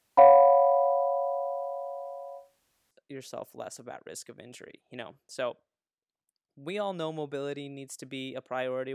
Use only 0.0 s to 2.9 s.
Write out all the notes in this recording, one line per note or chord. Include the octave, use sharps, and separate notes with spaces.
C#5 F5 F#5 B5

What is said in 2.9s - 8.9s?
yourself less of at risk of injury you know? So we all know mobility needs to be a priority.